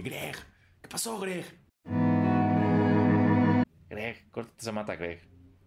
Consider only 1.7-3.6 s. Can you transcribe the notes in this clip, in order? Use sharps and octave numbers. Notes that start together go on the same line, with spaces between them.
G#2 E3 B3
F#4
G#4